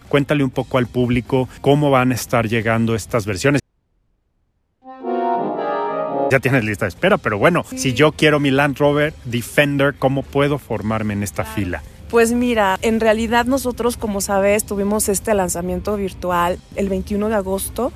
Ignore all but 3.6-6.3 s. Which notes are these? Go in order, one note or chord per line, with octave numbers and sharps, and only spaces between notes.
C4
B3 C4 F4 F#4 A#4
D#3 F3 G3 G#3 D4
D4 G4 G#4 A#4 D5 E5
E3 A3 C#4 A#4 D#5
C#3 F3 G#3 A#3 C#4 D4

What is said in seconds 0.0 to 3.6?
Cuéntale un poco al público cómo van a estar llegando estas versiones.